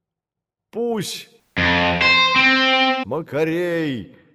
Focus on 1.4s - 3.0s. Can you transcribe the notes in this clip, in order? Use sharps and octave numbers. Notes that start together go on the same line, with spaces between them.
F2
C5
C4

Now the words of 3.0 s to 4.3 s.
Макарей